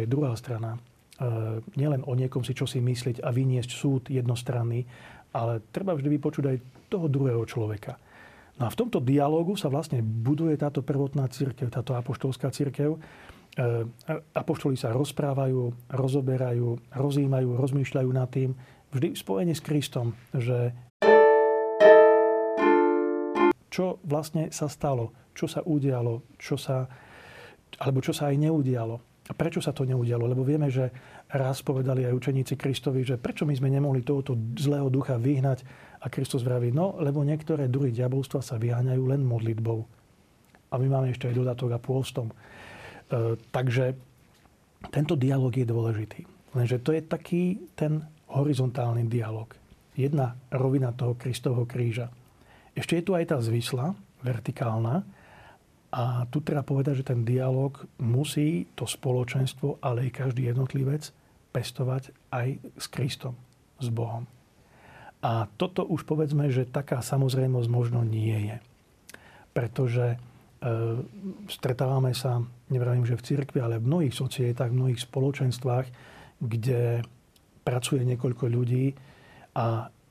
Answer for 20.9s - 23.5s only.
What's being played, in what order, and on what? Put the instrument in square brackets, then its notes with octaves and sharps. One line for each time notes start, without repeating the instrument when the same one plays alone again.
[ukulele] E4 A4 D5
E4 A4 D#5
D4 F4 A4
D4 F4